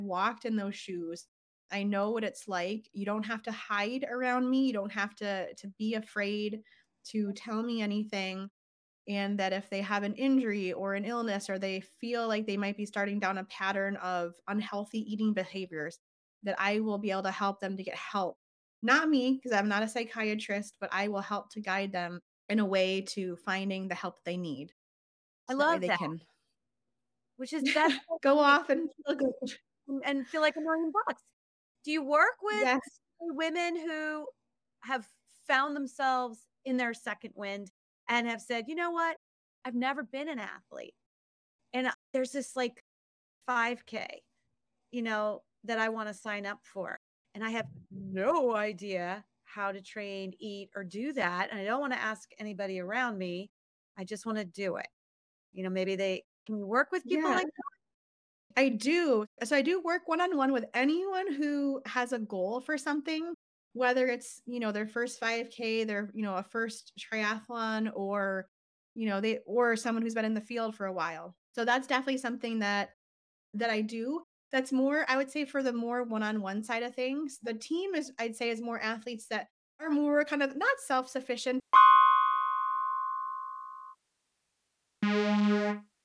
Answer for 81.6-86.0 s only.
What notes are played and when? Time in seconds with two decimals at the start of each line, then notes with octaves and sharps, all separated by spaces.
81.73 C6 C#6 D#6 F#6
85.03 G#3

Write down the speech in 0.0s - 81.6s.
walked in those shoes. I know what it's like. You don't have to hide around me. You don't have to to be afraid to tell me anything. And that if they have an injury or an illness or they feel like they might be starting down a pattern of unhealthy eating behaviors, that I will be able to help them to get help. Not me, because I'm not a psychiatrist, but I will help to guide them in a way to finding the help they need. I love that. They can which is best go off and feel good and feel like a million bucks. Do you work with yes. women who have found themselves in their second wind and have said, you know what? I've never been an athlete. And uh, there's this like 5K, you know, that I want to sign up for. And I have no idea how to train, eat, or do that. And I don't want to ask anybody around me. I just want to do it. You know, maybe they can work with people yeah. like that? I do. So I do work one on one with anyone who has a goal for something, whether it's, you know, their first 5K, their, you know, a first triathlon or, you know, they or someone who's been in the field for a while. So that's definitely something that that I do. That's more, I would say, for the more one-on-one side of things. The team is, I'd say, is more athletes that are more kind of not self-sufficient,